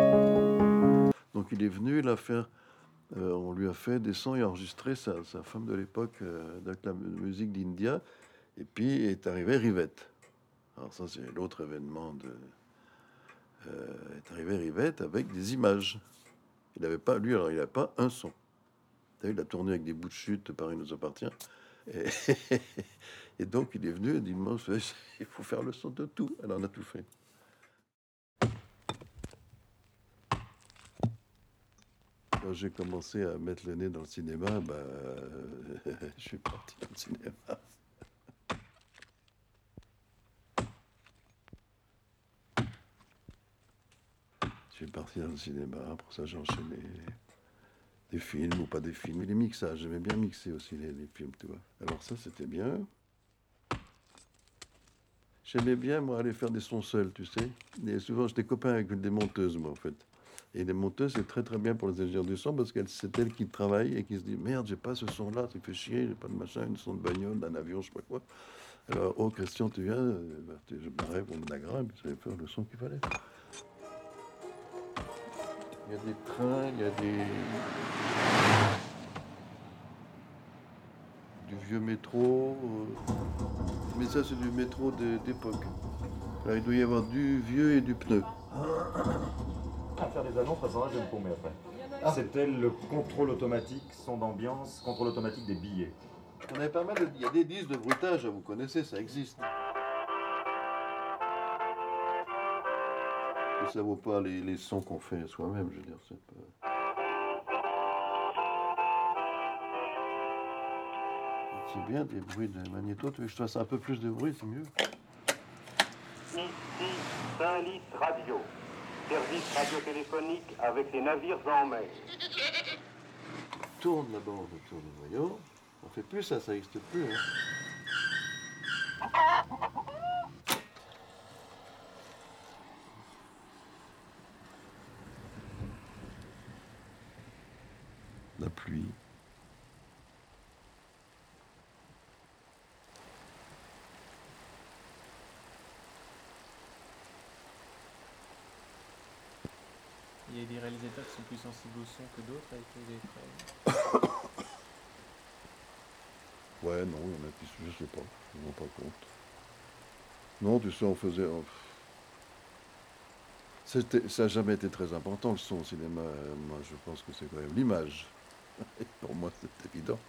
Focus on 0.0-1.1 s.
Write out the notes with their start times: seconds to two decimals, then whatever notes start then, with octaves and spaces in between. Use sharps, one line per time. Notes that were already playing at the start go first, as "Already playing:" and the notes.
Already playing: C#3 G#3 C#5 D#5
0.12 G#3
0.35 G#3
0.60 G#3
0.82 C#3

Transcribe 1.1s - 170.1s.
Donc il est venu, il a fait, euh, on lui a fait des sons et enregistré sa, sa femme de l'époque euh, avec la mu- musique d'India. Et puis est arrivé Rivette. Alors ça, c'est l'autre événement de... euh, est arrivé Rivette avec des images. Il n'avait pas, lui, alors il n'a pas un son. Il a tourné avec des bouts de chute, Paris nous appartient. Et, donc il est venu et dit il faut faire le son de tout. Alors on a tout fait. Quand j'ai commencé à mettre le nez dans le cinéma, bah, je suis parti dans le cinéma. Je suis parti dans le cinéma, pour ça j'ai enchaîné des films ou pas des films. Et les mixages, j'aimais bien mixer aussi les, films, tu vois. Alors ça, c'était bien. J'aimais bien, moi, aller faire des sons seuls, tu sais. Et souvent, j'étais copain avec des monteuses, moi, en fait. Et les monteuses, c'est très très bien pour les ingénieurs du son parce que c'est elles qui travaillent et qui se disent Merde, j'ai pas ce son-là, ça fait chier, j'ai pas de machin, une son de bagnole, d'un avion, je sais pas quoi. Alors, oh Christian, tu viens, euh, bah, je m'arrête pour la grappe, puis j'allais faire le son qu'il fallait. Il y a des trains, il y a des. du vieux métro. euh, Mais ça, c'est du métro de- d'époque. Il doit y avoir du vieux et du pneu. À faire des annonces, ça sera, je vais me après. C'était le contrôle automatique, son d'ambiance, contrôle automatique des billets. On avait pas mal de... Il y a des disques de bruitage, hein, vous connaissez, ça existe. Ça vaut pas les, les sons qu'on fait soi-même, je veux dire. C'est pas... C'est bien des bruits de magnéto. Tu veux que je fasse un peu plus de bruit, c'est mieux. Ici Saint-Lys Radio, service radiotéléphonique avec les navires en mer. Tourne la bande autour du noyau. On fait plus ça, ça n'existe plus. hein. La pluie. Il y a des réalisateurs qui sont plus sensibles au son que d'autres avec les frères. Ouais, non, il y en a qui, je sais pas, je me rends pas compte. Non, tu sais, on faisait. Ça n'a jamais été très important le son au cinéma. Euh, Moi, je pense que c'est quand même l'image. Pour moi, c'est évident.